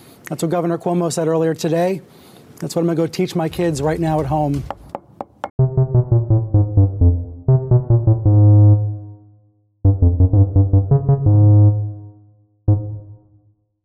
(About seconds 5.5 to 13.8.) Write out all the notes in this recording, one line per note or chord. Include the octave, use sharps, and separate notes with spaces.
C3
C3
B2
A#2
A2
G#2
G2
F2
C3
B2
A#2
A2
G#2
G2
F2
F#2
G#2
G2
G2
G2
C#3
C#3
G#2
G#2